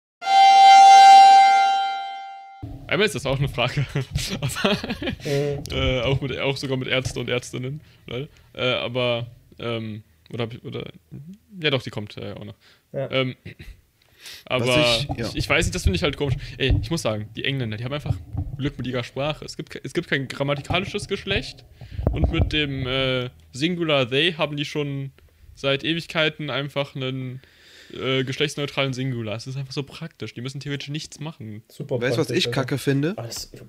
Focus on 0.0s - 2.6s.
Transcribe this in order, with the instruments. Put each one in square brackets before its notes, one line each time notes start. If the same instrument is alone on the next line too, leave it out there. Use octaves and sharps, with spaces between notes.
[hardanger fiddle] F5 G5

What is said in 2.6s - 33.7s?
einmal ist das auch eine Frage, aber Mhm. äh, auch mit, auch sogar mit Ärzte und Ärztinnen, äh, aber ähm, oder, hab ich- oder ja, doch, die kommt äh, auch noch. Ja. Ähm, aber ich, ich- ja. ich, weiß nicht, das finde ich halt komisch. Ey, ich muss sagen, die Engländer, die haben einfach Glück mit ihrer Sprache. Es gibt, es gibt kein grammatikalisches Geschlecht und mit dem äh, Singular They haben die schon seit Ewigkeiten einfach einen äh, geschlechtsneutralen Singular. Es ist einfach so praktisch. Die müssen theoretisch nichts machen. Super Weißt du, was ich kacke finde? Ah, das